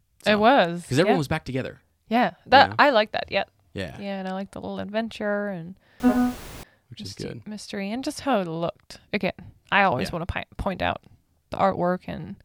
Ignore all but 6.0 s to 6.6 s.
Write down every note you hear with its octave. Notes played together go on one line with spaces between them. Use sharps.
B3
G#3
B3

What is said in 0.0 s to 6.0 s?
it was. because everyone yeah. was back together. Yeah. That Yeah. I like that. Yeah. Yeah, Yeah, and I like the little adventure and